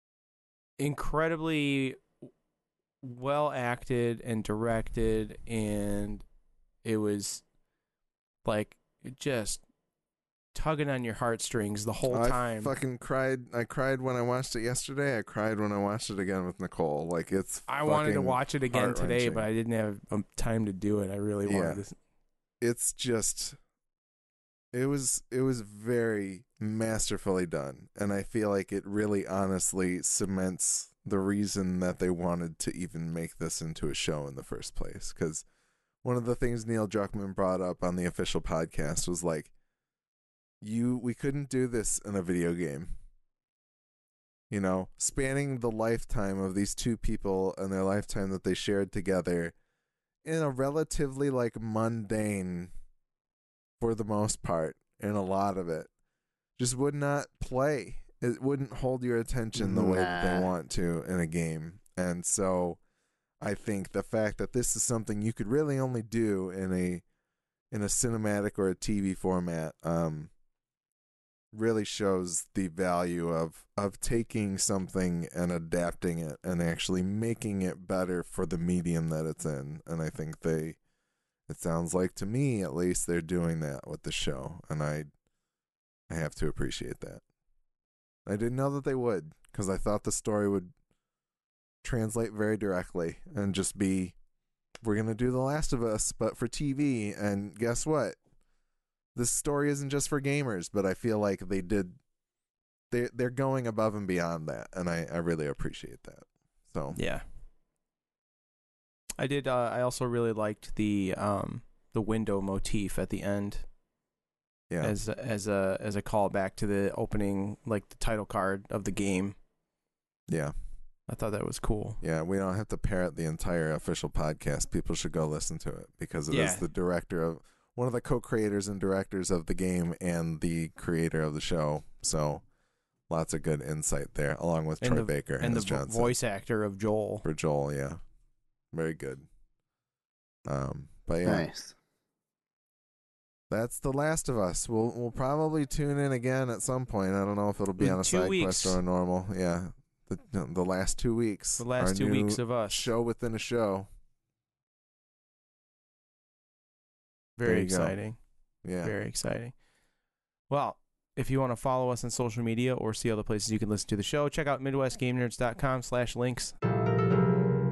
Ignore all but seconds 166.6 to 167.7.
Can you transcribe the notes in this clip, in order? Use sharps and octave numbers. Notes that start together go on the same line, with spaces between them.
C2 A#2 F3 A4
A#4
A4
C#2 C3 F#3 A#4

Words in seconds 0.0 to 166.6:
incredibly well acted and directed, and it was like just tugging on your heartstrings the whole I time. fucking cried. I cried when I watched it yesterday. I cried when I watched it again with Nicole. Like it's. I wanted to watch it again today, but I didn't have um, time to do it. I really wanted Yeah. to. it's just it was it was very masterfully done and i feel like it really honestly cements the reason that they wanted to even make this into a show in the first place cuz one of the things Neil Druckmann brought up on the official podcast was like you we couldn't do this in a video game. You know spanning the lifetime of these two people and their lifetime that they shared together in a relatively like mundane for the most part in a lot of it just would not play. It wouldn't hold your attention the way that they want to in a game. And so i think the fact that this is something you could really only do in a in a cinematic or a tv format um really shows the value of of taking something and adapting it and actually making it better for the medium that it's in. And i think they it sounds like to me at least they're doing that with the show. And i i have to appreciate that. I didn't know that they would because i thought the story would translate very directly and just be we're going to do the last of us but for tv and guess what this story isn't just for gamers, but I feel like they did they they're going above and beyond that, and I I really appreciate that. So Yeah. I did. Uh, I also really liked the um the window motif at the end yeah, as as a as a callback to the opening, like the title card of the game. yeah, I thought that was cool. yeah. We don't have to parrot the entire official podcast. People should go listen to it because it is Yeah. the director of one of the co-creators and directors of the game and the creator of the show. So lots of good insight there, along with And Troy the- Baker and the as John vo- said. voice actor of Joel. for Joel. Yeah, very good. Um, but yeah. Nice. That's The Last of Us. We'll we'll probably tune in again at some point. I don't know if it'll be In on a two side weeks. quest or a normal. Yeah, the the last two weeks. The last two weeks of us. show within a show. Very you go. exciting. Yeah, Very exciting. Well, if you want to follow us on social media or see other places you can listen to the show, check out MidwestGameNerds.com slash links.